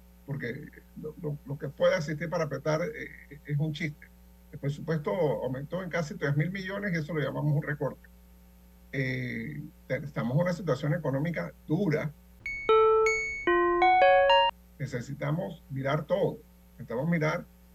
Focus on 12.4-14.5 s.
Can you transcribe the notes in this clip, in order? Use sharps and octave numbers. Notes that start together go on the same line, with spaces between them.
C#7
A4
C#7
F4
F#5
C#5
A#5